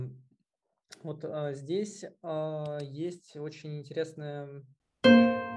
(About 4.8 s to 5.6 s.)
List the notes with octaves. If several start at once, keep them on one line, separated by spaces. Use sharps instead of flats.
A#3 C5